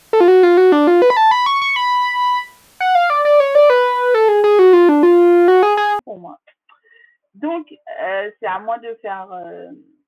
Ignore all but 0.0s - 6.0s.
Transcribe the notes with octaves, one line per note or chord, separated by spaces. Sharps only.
A4
F4
F#4
F4
F#4
D4
F4
B4
B5
A5
B5
C#6
C#6
B5
F#5
F5
D5
D5
C#5
D5
B4
A4
G#4
G#4
F#4
F4
D4
F4
F#4
G#4
G#4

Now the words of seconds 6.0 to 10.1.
pour moi. Donc, euh, c'est à moi de faire, euh,